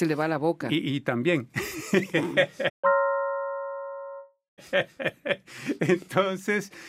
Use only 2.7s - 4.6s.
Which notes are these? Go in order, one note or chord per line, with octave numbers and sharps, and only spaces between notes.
C#5 A#5 C6 E6 F6 A#6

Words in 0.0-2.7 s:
Se le va la boca. Y, también.